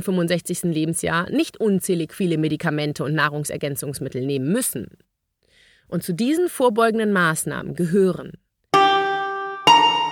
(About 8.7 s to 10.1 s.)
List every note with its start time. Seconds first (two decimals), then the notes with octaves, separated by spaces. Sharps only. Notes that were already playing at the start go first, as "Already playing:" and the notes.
8.74 G4
9.67 A#5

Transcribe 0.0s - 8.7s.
65. Lebensjahr nicht unzählig viele Medikamente und Nahrungsergänzungsmittel nehmen müssen. Und zu diesen vorbeugenden Maßnahmen gehören